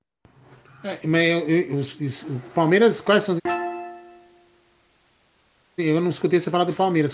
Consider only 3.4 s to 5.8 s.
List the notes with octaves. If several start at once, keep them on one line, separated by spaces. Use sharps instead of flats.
F4 A5 E6